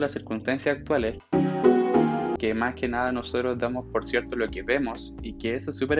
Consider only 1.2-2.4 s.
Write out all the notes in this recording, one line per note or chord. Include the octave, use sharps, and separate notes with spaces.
D#3 F#3 C#4
G#3 B3 F#4
D#3 A#3 F4 G#4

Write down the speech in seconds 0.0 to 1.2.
las circunstancias actuales,